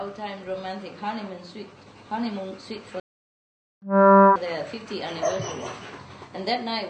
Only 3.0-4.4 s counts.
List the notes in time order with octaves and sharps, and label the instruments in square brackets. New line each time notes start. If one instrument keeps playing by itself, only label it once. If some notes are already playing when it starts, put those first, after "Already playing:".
[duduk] G3